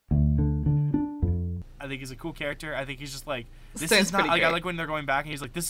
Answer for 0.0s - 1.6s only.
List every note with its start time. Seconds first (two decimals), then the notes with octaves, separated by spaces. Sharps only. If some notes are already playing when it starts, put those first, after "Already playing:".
0.11 D2
0.39 D3
0.66 D3
0.94 D4
1.22 F2